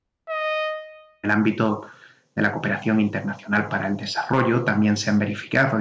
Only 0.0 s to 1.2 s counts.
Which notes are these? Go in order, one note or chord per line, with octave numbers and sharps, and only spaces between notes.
D#5